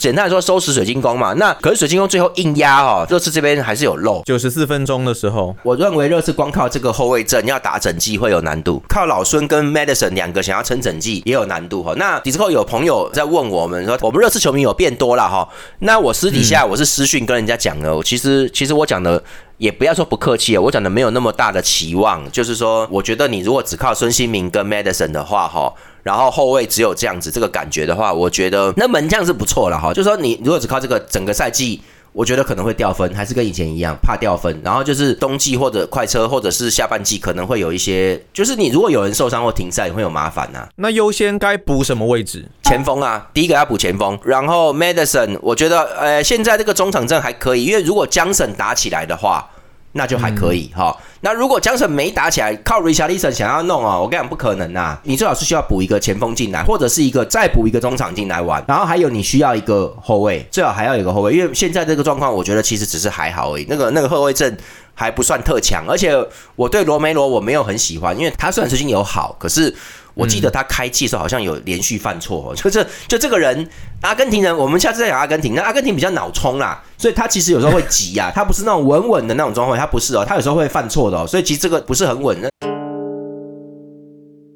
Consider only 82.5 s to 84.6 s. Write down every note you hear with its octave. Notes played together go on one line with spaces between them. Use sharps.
D3 G#3